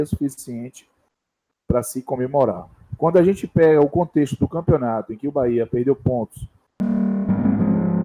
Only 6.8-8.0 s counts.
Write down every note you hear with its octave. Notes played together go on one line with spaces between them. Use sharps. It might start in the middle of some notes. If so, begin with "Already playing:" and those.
Already playing: G3 A#3
G#2 G3 A#3
A#3
G#3 C4
F3 G#3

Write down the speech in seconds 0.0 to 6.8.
suficiente para se comemorar. Quando a gente pega o contexto do campeonato em que o Bahia perdeu pontos,